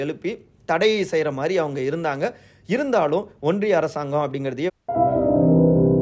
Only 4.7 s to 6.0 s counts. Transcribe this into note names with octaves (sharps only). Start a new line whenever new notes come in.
F5
C2 E4 E5
D5
C2 D#4 D#5
D4 D5
E3 C4 C5
A#4
C2 B4
C2